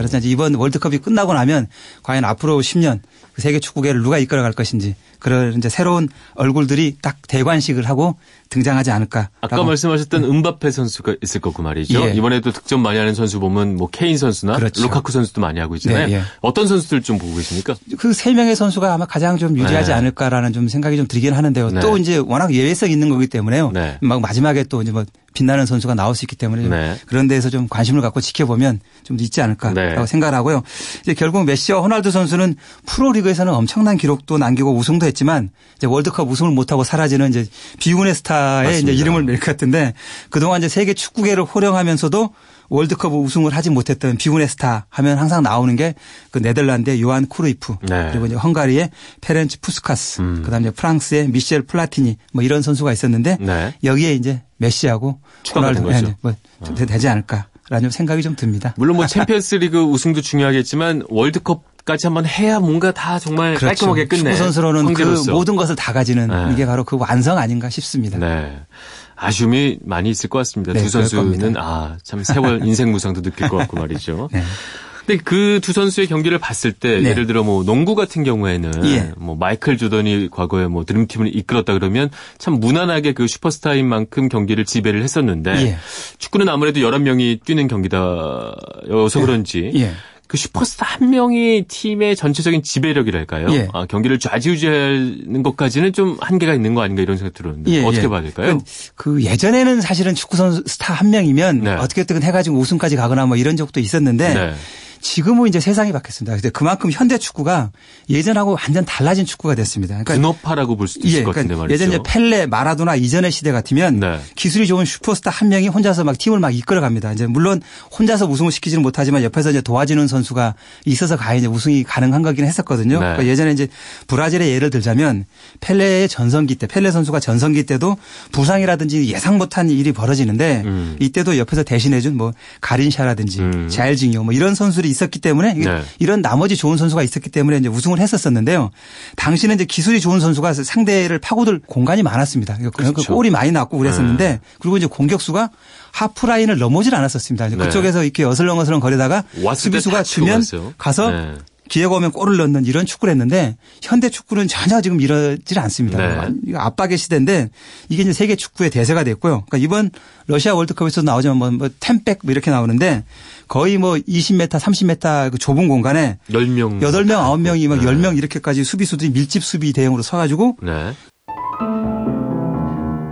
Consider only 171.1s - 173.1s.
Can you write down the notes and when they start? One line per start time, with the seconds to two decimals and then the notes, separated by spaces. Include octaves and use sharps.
171.28 A5
171.37 B5
171.44 C6
171.53 D#6
171.60 A3 E6
171.83 C2
172.06 C3
172.30 E3
172.54 D#2
172.77 D#2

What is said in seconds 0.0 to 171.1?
그래서 이제 이번 월드컵이 끝나고 나면 과연 앞으로 10년 그 세계 축구계를 누가 이끌어갈 것인지 그런 이제 새로운 얼굴들이 딱 대관식을 하고 등장하지 않을까. 아까 말씀하셨던 음. 은바페 선수가 있을 거고 말이죠. 예. 이번에도 득점 많이 하는 선수 보면 뭐 케인 선수나 그렇죠. 루카쿠 선수도 많이 하고 있잖아요. 네, 예. 어떤 선수들 좀 보고 계십니까? 그 세 명의 선수가 아마 가장 좀 유리하지 네. 않을까라는 좀 생각이 좀 들긴 하는데요. 네. 또 이제 워낙 예외성 있는 거기 때문에요. 네. 막 마지막에 또 이제 뭐 빛나는 선수가 나올 수 있기 때문에 네. 그런 데에서 좀 관심을 갖고 지켜보면 좀 있지 않을까라고 네. 생각을 하고요. 이제 결국 메시와 호날두 선수는 프로리그에서는 엄청난 기록도 남기고 우승도 했지만 이제 월드컵 우승을 못하고 사라지는 이제 비운의 스타의 이제 이름을 낼 것 같은데 그동안 이제 세계 축구계를 호령하면서도 월드컵 우승을 하지 못했던 비운의 스타 하면 항상 나오는 게 그 네덜란드의 요한 크루이프 네. 그리고 이제 헝가리의 페렌츠 푸스카스 음. 그다음에 프랑스의 미셸 플라티니 뭐 이런 선수가 있었는데 네. 여기에 이제 메시하고 호날두 네, 뭐 어. 되지 않을까라는 생각이 좀 듭니다. 물론 뭐 챔피언스리그 우승도 중요하겠지만 월드컵 까지 한번 해야 뭔가 다 정말 그렇죠. 깔끔하게 끝내. 축구 선수로는 황제로서. 그 모든 것을 다 가지는 네. 이게 바로 그 완성 아닌가 싶습니다. 네. 아쉬움이 많이 있을 것 같습니다. 네, 두 선수는 아 참 세월 인생 무상도 느낄 것 같고 말이죠. 네. 근데 그 두 선수의 경기를 봤을 때 네. 예를 들어 뭐 농구 같은 경우에는 예. 뭐 마이클 조던이 과거에 뭐 드림팀을 이끌었다 그러면 참 무난하게 그 슈퍼스타인 만큼 경기를 지배를 했었는데 예. 축구는 아무래도 11명이 뛰는 경기다여서 예. 그런지 예. 그 슈퍼스타 한 명이 팀의 전체적인 지배력이랄까요? 예. 아, 경기를 좌지우지하는 것까지는 좀 한계가 있는 거 아닌가 이런 생각 들었는데 예, 어떻게 예. 봐야 될까요? 그, 그, 예전에는 사실은 축구 선수 스타 한 명이면 네. 어떻게든 해가지고 우승까지 가거나 뭐 이런 적도 있었는데 네. 지금은 이제 세상이 바뀌었습니다. 근데 그만큼 현대 축구가 예전하고 완전 달라진 축구가 됐습니다. 그러니까 근업화라고 볼 수도 있을 예, 것 같은데 그러니까 말이죠. 예전 펠레, 마라도나 이전의 시대 같으면 네. 기술이 좋은 슈퍼스타 한 명이 혼자서 막 팀을 막 이끌어갑니다. 이제 물론 혼자서 우승을 시키지는 못하지만 옆에서 이제 도와주는 선수가 있어서 가 이제 우승이 가능한 거긴 했었거든요. 네. 그러니까 예전에 이제 브라질의 예를 들자면 펠레의 전성기 때 펠레 선수가 전성기 때도 부상이라든지 예상 못한 일이 벌어지는데 음. 이때도 옆에서 대신해준 뭐 가린샤라든지 음. 자일징요 뭐 이런 선수들이 있었기 때문에 네. 이런 나머지 좋은 선수가 있었기 때문에 이제 우승을 했었었는데요. 당시는 이제 기술이 좋은 선수가 상대를 파고들 공간이 많았습니다. 그러니까 그렇죠. 골이 많이 났고 그랬었는데 네. 그리고 이제 공격수가 하프라인을 넘어질 않았었습니다. 네. 그쪽에서 이렇게 어슬렁어슬렁 거리다가 수비수가 주면 가서 네. 기회가 오면 골을 넣는 이런 축구를 했는데 현대 축구는 전혀 지금 이러질 않습니다. 네. 압박의 시대인데 이게 이제 세계 축구의 대세가 됐고요. 그러니까 이번 러시아 월드컵에서 나오지만 뭐, 뭐 템백 뭐 이렇게 나오는데 거의 뭐 20m, 30m 그 좁은 공간에 10명, 8명, 9명이 막 네. 10명 이렇게까지 수비수들이 밀집 수비 대응으로 서 가지고 네.